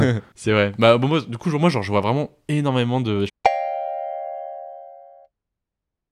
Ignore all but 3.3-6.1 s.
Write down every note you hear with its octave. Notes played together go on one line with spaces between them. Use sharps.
C#5 D#5 F5 G5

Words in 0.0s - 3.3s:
c'est vrai. Bah, bon, moi, du coup, genre, moi, genre, je vois vraiment énormément de, je sais